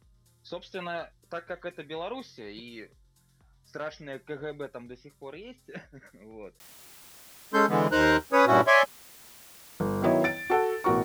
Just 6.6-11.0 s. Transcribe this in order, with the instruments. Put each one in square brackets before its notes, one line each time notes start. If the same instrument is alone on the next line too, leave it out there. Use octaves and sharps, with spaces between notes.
[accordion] G#3 C#4 A4 C6 G6
D3 E3 G#3 B3
D#2 D#4 A#4 C5 A#5 F#6
C#4 B4 C#5 D#6
G2 A#2 C#4 E4 F#4
C#5 D5 E5 G#5 C6 C#6
[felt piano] G1
D#3 F#3 B3 E4 C#5 D#5
A6 D7
F#4 A4 F#5
A1 B2 F#4 A#4 C#6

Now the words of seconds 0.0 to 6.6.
Собственно, так как это Белоруссия и страшное КГБ там до сих пор есть, вот,